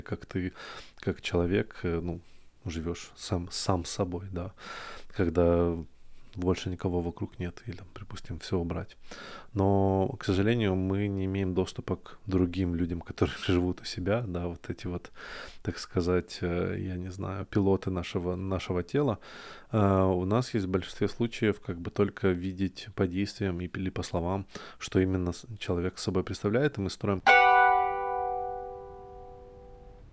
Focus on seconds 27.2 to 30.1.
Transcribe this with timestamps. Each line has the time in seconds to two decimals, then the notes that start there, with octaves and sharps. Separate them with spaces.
27.27 G4 B4 F#5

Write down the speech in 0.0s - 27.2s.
как ты как человек, э, ну, живешь сам, сам собой, да. Когда больше никого вокруг нет, или, припустим, все убрать. Но, к сожалению, мы не имеем доступа к другим людям, которые живут у себя, да, вот эти вот, так сказать, э, я не знаю, пилоты нашего, нашего тела. А, у нас есть в большинстве случаев как бы только видеть по действиям или по словам, что именно человек собой представляет, и мы строим